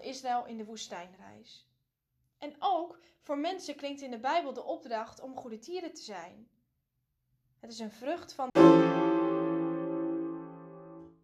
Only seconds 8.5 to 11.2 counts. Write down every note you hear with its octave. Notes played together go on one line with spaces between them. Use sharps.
E3 F3 C#4 G4 A4 C5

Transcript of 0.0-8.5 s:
Israël in de woestijnreis. En ook voor mensen klinkt in de Bijbel de opdracht om goede tieren te zijn. Het is een vrucht van